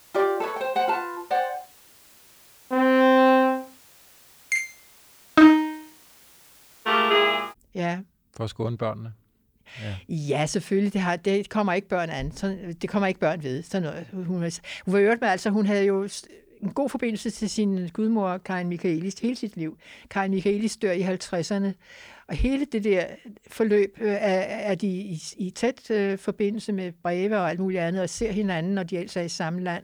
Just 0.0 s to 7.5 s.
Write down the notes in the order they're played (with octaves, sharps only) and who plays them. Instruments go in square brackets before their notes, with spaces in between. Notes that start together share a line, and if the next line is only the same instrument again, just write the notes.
[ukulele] F4 G4 D5
A4 B4 C#5
C5 G5
C5 F#5 G5
F4 B4 A5
C5 D5 F#5 G5
[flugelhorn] C4
[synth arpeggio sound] C7
D#4
[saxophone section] G#3 A3 F4 G4 A4 A#4
A#2 G#3 E4 G4 G#4